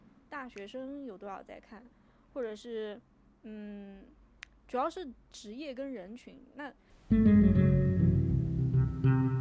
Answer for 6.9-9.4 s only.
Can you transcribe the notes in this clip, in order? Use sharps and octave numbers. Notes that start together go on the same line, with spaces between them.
G#1 A3
F#2 G#3
G#1 F#3
C#3 F#3
G#1
F#2
C3 E3
C3
C2
C2
C3
C3
C3
C3